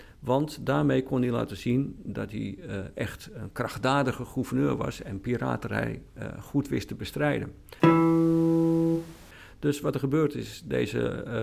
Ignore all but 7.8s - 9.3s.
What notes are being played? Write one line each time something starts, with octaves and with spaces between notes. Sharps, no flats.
E3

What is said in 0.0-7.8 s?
want daarmee kon hij laten zien dat hij uh, echt een krachtdadige gouverneur was en piraterij uh, goed wist te bestrijden.